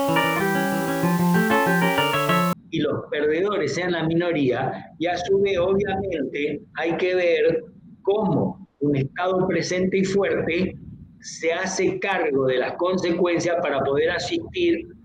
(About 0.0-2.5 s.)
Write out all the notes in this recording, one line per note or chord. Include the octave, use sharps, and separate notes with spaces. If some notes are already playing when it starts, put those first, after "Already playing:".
Already playing: C#4
E3
A#4 D5
E3
F4
G3 G4
C#4
E3
C#4
F3
F3
A3 G4
C#4 F4 A4
F3 G4
C#4 G4 A#4
D3 A#4 D5
D3 C#5 E5
F3 C#5 E5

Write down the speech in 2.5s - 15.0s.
y los perdedores sean la minoría, y a su vez, obviamente, hay que ver cómo un Estado presente y fuerte se hace cargo de las consecuencias para poder asistir